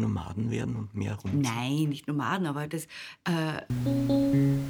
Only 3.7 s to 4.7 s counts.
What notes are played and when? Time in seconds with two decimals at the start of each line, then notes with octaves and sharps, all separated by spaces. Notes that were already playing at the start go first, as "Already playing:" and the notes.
Already playing: B2
3.86 C#4
4.09 C#4
4.33 C#3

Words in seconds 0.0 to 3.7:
Nomaden werden und mehr rum? Nein, nicht Nomaden, aber das, äh,